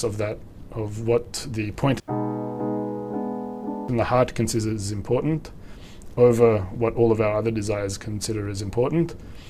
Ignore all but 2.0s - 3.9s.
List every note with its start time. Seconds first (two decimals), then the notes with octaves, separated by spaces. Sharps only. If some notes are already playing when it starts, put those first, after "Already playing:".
2.08 B2 G#3 B3 D#4
2.59 B2 G#3 B3 D#4
3.10 G#3 B3 D4
3.62 G#3 B3 D4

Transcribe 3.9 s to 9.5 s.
in the heart considers important, over what all of our other desires consider as important.